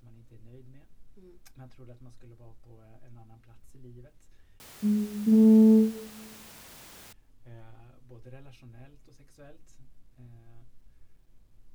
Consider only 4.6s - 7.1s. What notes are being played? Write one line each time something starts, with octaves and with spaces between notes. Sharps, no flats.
G#3
A3